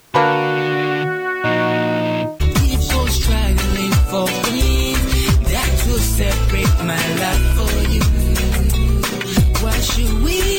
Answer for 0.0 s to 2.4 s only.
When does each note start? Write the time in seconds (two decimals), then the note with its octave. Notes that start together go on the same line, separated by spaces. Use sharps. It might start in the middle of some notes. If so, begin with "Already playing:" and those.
0.15 D3 A#3 D4 F#4 B4
1.44 A#2 F3 D#4